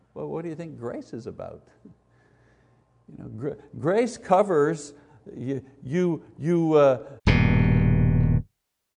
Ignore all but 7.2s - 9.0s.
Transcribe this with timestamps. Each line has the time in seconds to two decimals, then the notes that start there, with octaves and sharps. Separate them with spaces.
7.27 D#1 G2 B2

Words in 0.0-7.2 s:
But what do you think grace is about? You know, gr grace covers you, you, you, uh,